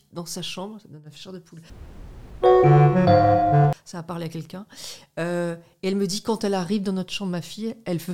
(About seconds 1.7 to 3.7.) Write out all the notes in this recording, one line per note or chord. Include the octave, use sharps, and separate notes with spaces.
F#4 B4 C#5 F#5
D3 F4
F#3
G#2 C5 F5
D3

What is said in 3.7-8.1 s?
Ça a parlé à quelqu'un. Euh, et elle me dit, quand elle arrive dans notre chambre, ma fille, elle veut